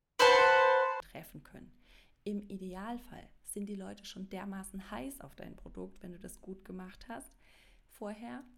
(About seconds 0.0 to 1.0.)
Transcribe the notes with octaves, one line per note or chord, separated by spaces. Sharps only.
B4 C5 F#5 A5